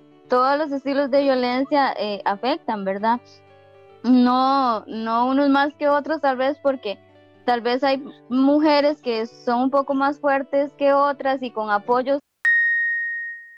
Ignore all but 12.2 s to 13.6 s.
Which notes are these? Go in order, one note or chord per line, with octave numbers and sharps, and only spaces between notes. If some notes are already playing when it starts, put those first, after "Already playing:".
A#6